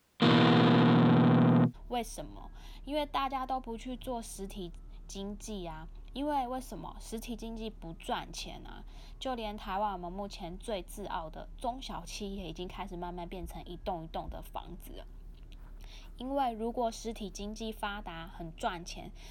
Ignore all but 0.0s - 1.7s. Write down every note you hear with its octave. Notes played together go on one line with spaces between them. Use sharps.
B2 E3 A#3